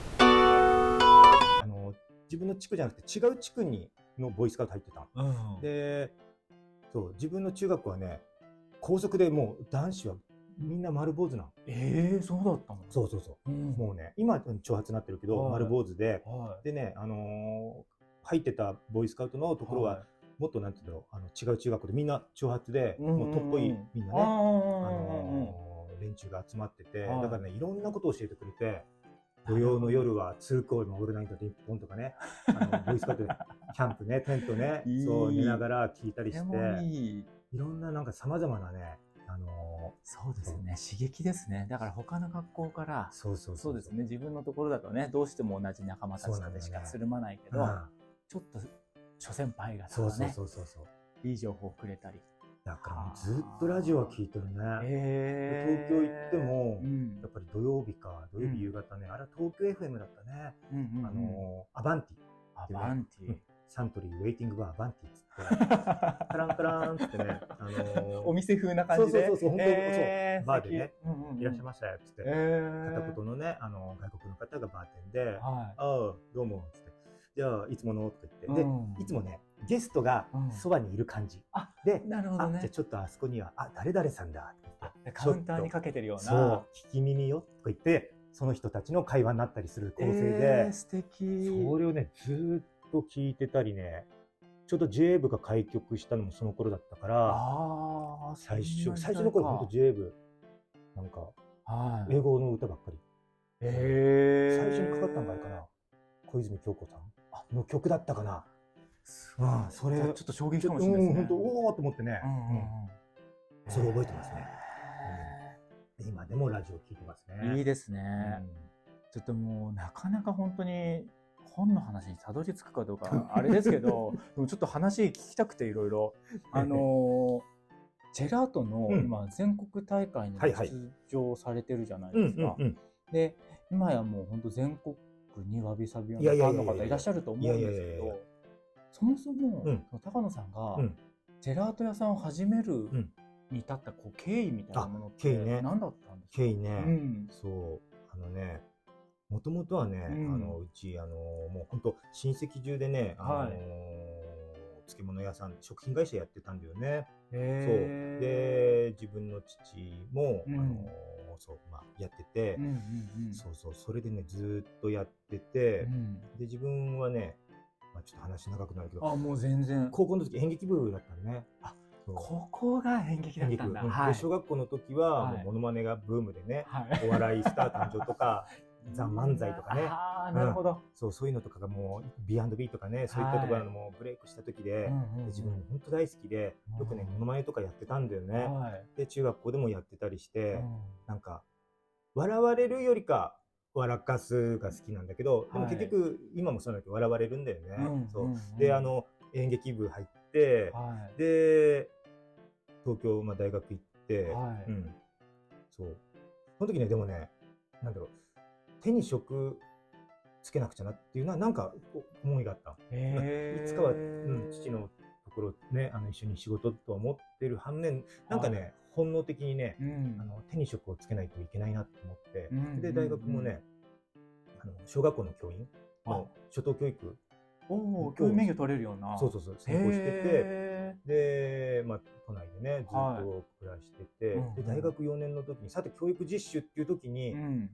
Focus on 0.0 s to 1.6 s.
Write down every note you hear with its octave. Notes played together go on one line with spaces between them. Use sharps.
B3 F#4 A4 D5
B4
D5
C#5
B4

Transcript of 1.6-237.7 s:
あの、自分の地区じゃなくて違う地区にのボーイスカウト入ってた。うん。で、そう、自分の中学校はね、高速でもう男子はみんな丸坊主なの。ええそうだったの？そうそうそう。うん。もうね、今は長髪になってるけど、はい丸坊主で、はでね、あのー入ってたボーイスカウトのとい。ころは、もっとなんていうの、あの違う中学校でみんな長髪で、うんうんうんもうとっぽいみんなね、あのー連中が集まってて、はいだからね、いろんなことを教えてくれて、土曜の夜は通行のオールナイト日本とかね、あの ボーイスカウトでキャンプね、テントねいい、そう寝ながら聞いたりしとていい。いろんななんか様々なね、あのそうですね。刺激ですね。だから他の学校からー、そうそうそうですね。自分のところだとね、どうしても同じ仲間たちとでしかつるまないけど、うんちょっと諸先輩方そうそうがね、そうそうそう。いい情報をくれたり。だからもうずっとラジオは聞いてるね。へ東京行ってもうんやっぱり土曜日か、土曜日夕方ね、あれは東京 FM だったね。うんうんうんあのーアバンティ、アバンティ。サントリーウェイティングバーアバンティっつって、カランカランってね、あのー お店風な感じで。そうそうそうそう本当にえそうバーでね。うんうんうんいらっしゃいましたよっつって、えー片言のね、あの外国の方がバーテンで、あはあ、どうも、つって、じゃあ、いつもの？とか言って、うんで、いつもね、ゲストがうんそばにいる感じ。あでい。、なるほどあ、じゃあね。ちょっとあそこには、あ、誰々さんだカウンターにかけてるような。そう、聞き耳よとか言って、その人たちの会話になったりする構成えでー、、素敵。それをね、ずーっと聞いてたりね、ちょうど j 部が開局したのもその頃だったから、最初、最初の頃本当 j 部、なんか、はい。英語の歌ばっかり。え最初にかかったんかあれかな小泉京子さんの曲だったかな。ああそれ。ちょっと衝撃かもしれないですね。うん、本当おーと思ってね、それ覚えてますね。今でもラジオ聞いてますね。ーいいですね。うん。ちょっともうなかなか本当に本の話にたどり着くかどうか あれですけど、でもちょっと話聞きたくていろいろ。あのージェラートのうん。今全国大会に出場されてるじゃないうんですか。で、今やもう本当全国にわびさびのファンの方いらっしゃると思うんですけど、そもそも、うん。高野さんがうん。ジェラート屋さんを始めるん。に至ったこう経緯みたいなものっあ経緯ね。て何だったんですか？ケイね、うん。そう、あのね、もともとはね、うん。あのうち、あのもう本当親戚中でね、あのはい漬物屋さん、食品会社やってたんだよね。そう。で、自分の父も、うんあのそう、まあ、やってて、うんうんうん。そうそう、それでね、ずーっとやってて、うんで、自分はね、まあ、ちょっと話長くなるけど、あ、もう全然。高校の時演劇部だったのね。あここが演劇だったんだ。うんはい。で小学校の時は、はいもうモノマネがブームでね、はい。お笑いスター誕生とか、ザ・漫才とかね、ああ、なるほど。そう、そういうのとかがもう B&B とかね、そういったところのもうブレイクした時で、うんうんうんで自分本当大好きで、よくね、うんモノマネとかやってたんだよね。はい。で、中学校でもやってたりして、うんなんか、笑われるよりか、笑かすが好きなんだけど、でも結局、今もそうなんだけど、笑われるんだよね。うんそううんうんで、あの、演劇部入って、はい。で、東京、まあ、大学行って、はいうん。そう。その時ね、でもね、なんだろう、手に職つけなくちゃなっていうのは、なんか思いがあった。へー。いつかは、うん、父のところね、あの、一緒に仕事とは思ってる反面、なんかね、は本能的にね、うん。あの、手に職をつけないといけないなと思って、うんで、大学もね、あの、小学校の教員の初等教育、おお、教員免許取れるような。そうそうそう、専攻してて、へで、まあ、都内でね、ずっと暮らしてて、はいで、大学4年の時に、さて教育実習っていう時に、ーうん。